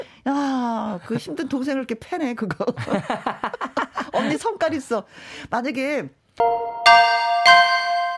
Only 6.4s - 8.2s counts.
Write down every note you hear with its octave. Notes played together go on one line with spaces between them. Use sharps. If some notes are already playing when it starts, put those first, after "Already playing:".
Already playing: A#4 F5 A#5
F5 A#5 D6 G6
F5 C6 G6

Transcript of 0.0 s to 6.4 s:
야, 그 힘든 동생을 이렇게 패네, 그거. 언니 성깔 있어. 만약에,